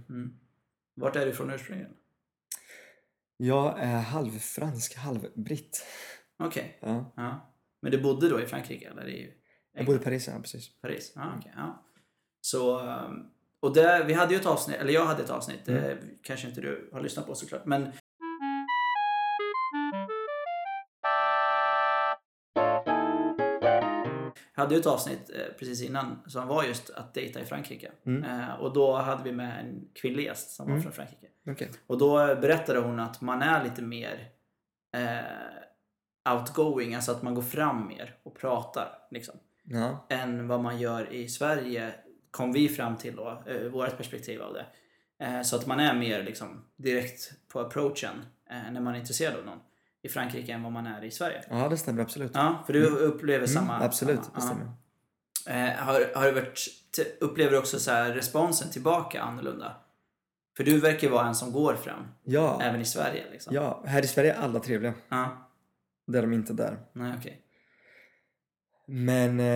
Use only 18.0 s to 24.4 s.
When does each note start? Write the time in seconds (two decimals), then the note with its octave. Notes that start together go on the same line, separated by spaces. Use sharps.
18.22 E4
18.40 C#4
18.68 B5
18.95 G#5
19.39 G#4
19.54 C6
19.73 D4
19.92 G3
20.09 A4
20.28 D5
20.46 F5
20.65 G5
21.04 D5 E5 G5 A5
22.56 A2 D4 F4 A4 C#5 D#5
22.86 D#2 D#4 E4 A4 G#5
23.39 C#4 G#4
23.62 A2 F4 D5 F#5 G5
23.81 G#3 D#4 F4 A#5
24.04 C3 D#3